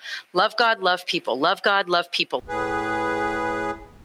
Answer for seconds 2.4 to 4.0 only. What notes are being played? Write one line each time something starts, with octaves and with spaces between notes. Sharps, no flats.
A2 G#4 B4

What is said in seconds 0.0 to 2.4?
Love God, love people. Love God, love people.